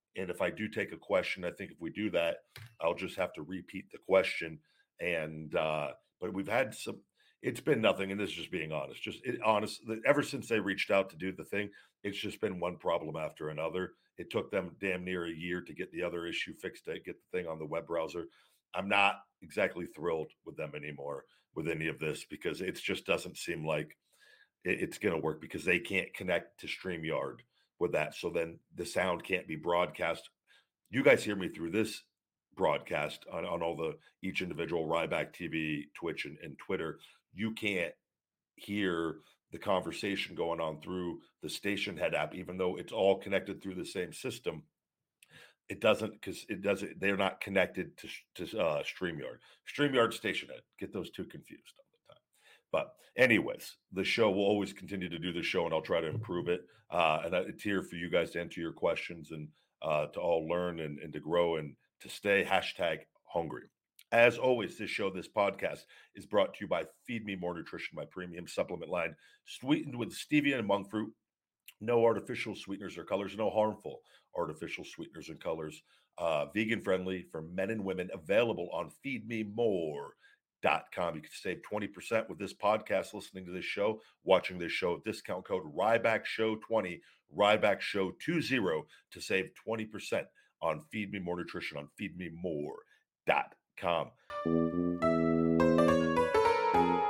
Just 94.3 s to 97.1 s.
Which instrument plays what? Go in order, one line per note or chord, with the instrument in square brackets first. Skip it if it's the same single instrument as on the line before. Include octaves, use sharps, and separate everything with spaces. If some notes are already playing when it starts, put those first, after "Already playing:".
Already playing: [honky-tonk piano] D5
[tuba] E2
F2
[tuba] E2 [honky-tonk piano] E5
[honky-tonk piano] C5
D5
C#5
B4
A4
A#4
[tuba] F2 [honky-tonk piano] G#4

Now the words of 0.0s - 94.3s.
and if I do take a question, I think if we do that, I'll just have to repeat the question. And uh, but we've had some. It's been nothing, and this is just being honest. Just it, honest. Ever since they reached out to do the thing, it's just been one problem after another. It took them damn near a year to get the other issue fixed to get the thing on the web browser. I'm not exactly thrilled with them anymore with any of this because it just doesn't seem like it's going to work because they can't connect to StreamYard with that. So then the sound can't be broadcast. You guys hear me through this broadcast on, on all the each individual Ryback TV, Twitch, and, and Twitter. You can't hear the conversation going on through the Stationhead app, even though it's all connected through the same system. It doesn't because it doesn't. They're not connected to to uh, Streamyard. Streamyard Stationhead. Get those two confused. But anyways, the show will always continue to do the show, and I'll try to improve it. Uh, and it's here for you guys to answer your questions and uh, to all learn and, and to grow and to stay hashtag hungry. As always, this show, this podcast is brought to you by Feed Me More Nutrition, my premium supplement line, sweetened with stevia and monk fruit no artificial sweeteners or colors, no harmful artificial sweeteners and colors. Uh, vegan friendly for men and women, available on feedmemore.com. You can save 20% with this podcast, listening to this show, watching this show. Discount code Ryback Show 20, Ryback Show 20 to save 20% on Feed Me More Nutrition on feedmemore.com.